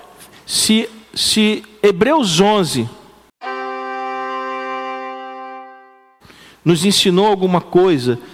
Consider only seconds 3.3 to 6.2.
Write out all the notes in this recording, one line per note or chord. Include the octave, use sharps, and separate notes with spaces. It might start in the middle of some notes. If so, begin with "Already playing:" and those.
C4 G4